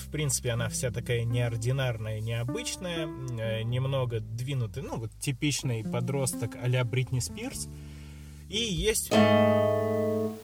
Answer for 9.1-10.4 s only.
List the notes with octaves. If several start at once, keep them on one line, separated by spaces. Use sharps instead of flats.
G#2 A3 D#5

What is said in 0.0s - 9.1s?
в принципе, она вся такая неординарная, необычная, э, немного двинутая, ну, вот типичный подросток а-ля Бритни Спирс. И есть